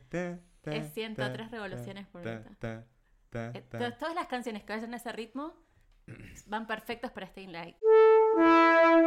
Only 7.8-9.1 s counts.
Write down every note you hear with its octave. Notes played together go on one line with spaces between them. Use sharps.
A4
E4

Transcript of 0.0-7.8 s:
Te, te, Es 103 te, revoluciones por minuto. Eh, todas las canciones que vayan a ese ritmo van perfectos para Staying Alive.